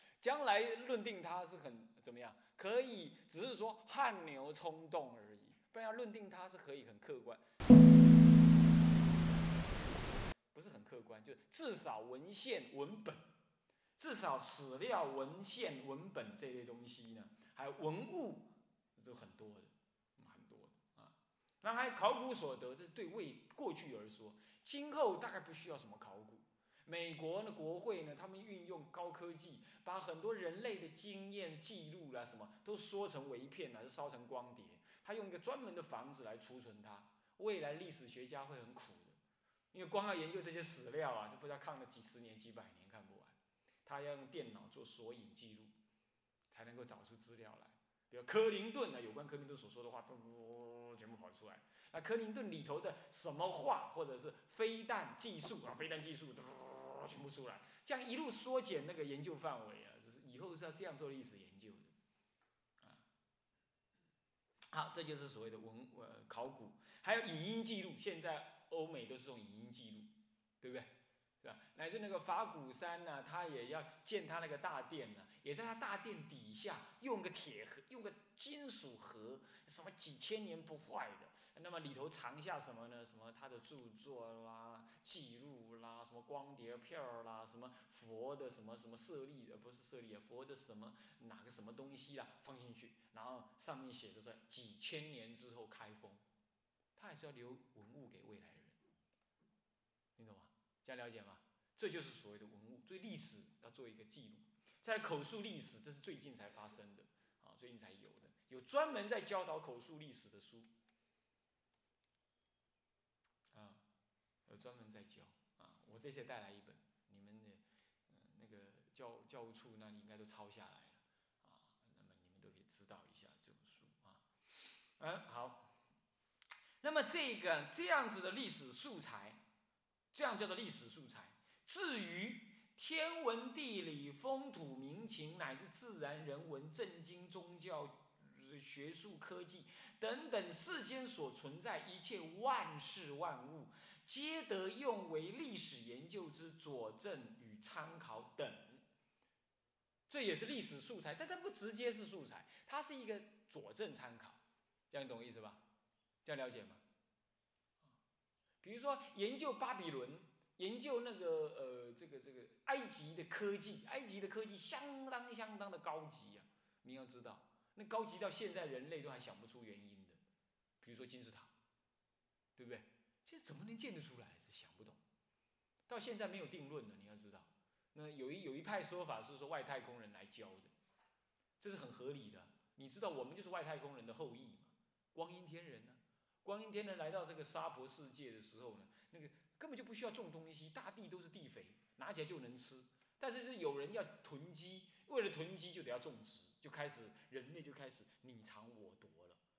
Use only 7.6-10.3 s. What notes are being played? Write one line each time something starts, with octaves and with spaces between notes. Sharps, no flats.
E3 F#3 A3 B3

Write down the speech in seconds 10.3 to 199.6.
不是很客观，就至少文献文本，至少史料文献文本这类东西呢，还有文物，都很多的，蛮多的啊。那还考古所得，这是对未过去而说，今后大概不需要什么考古。美国的国会呢，他们运用高科技，把很多人类的经验记录啦，什么都缩成为一片，啊是烧成光碟。他用一个专门的房子来储存它。未来历史学家会很苦的，因为光要研究这些史料啊，就不知道看了几十年、几百年看不完。他要用电脑做索引记录，才能够找出资料来。比如克林顿呢，有关克林顿所说的话，嘟全部跑出来。那克林顿里头的什么话，或者是飞弹技术啊，飞弹技术全部出来，这样一路缩减那个研究范围啊，就是以后是要这样做历史研究的，啊。好，这就是所谓的文呃考古，还有影音记录，现在欧美都是用影音记录，对不对？是吧？乃至那个法鼓山呢，他也要建他那个大殿呢，也在他大殿底下用个铁盒，用个金属盒，什么几千年不坏的。那么里头藏下什么呢？什么他的著作啦、记录啦、什么光碟片儿啦、什么佛的什么什么舍利，呃，不是舍利啊，佛的什么哪个什么东西啦，放进去，然后上面写的是几千年之后开封，他还是要留文物给未来人，听懂吗？大家了解吗？这就是所谓的文物，对历史要做一个记录。在口述历史，这是最近才发生的，啊，最近才有的，有专门在教导口述历史的书，啊，有专门在教，啊，我这次带来一本，你们的，嗯，那个教教务处那里应该都抄下来了，啊，那么你们都可以知道一下这本书，啊，嗯，好，那么这个这样子的历史素材。这样叫做历史素材。至于天文、地理、风土民情，乃至自然、人文、政经、宗教、学术、科技等等世间所存在一切万事万物，皆得用为历史研究之佐证与参考等。这也是历史素材，但它不直接是素材，它是一个佐证参考。这样你懂我意思吧？这样了解吗？比如说研究巴比伦，研究那个呃这个这个埃及的科技，埃及的科技相当相当的高级啊！你要知道，那高级到现在人类都还想不出原因的。比如说金字塔，对不对？这怎么能建得出来？是想不懂。到现在没有定论的，你要知道。那有一有一派说法是说外太空人来教的，这是很合理的。你知道我们就是外太空人的后裔嘛？光阴天人呢？光阴天人来到这个沙婆世界的时候呢，那个根本就不需要种东西，大地都是地肥，拿起来就能吃。但是是有人要囤积，为了囤积就得要种植，就开始人类就开始你藏我夺了。